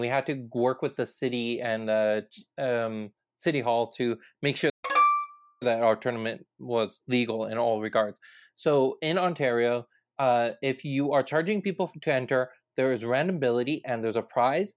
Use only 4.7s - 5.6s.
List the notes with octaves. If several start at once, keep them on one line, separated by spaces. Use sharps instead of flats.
C#6
C#5
D6